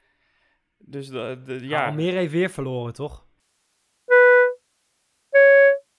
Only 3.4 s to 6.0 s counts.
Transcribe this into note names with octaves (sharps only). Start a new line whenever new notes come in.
B4
C#5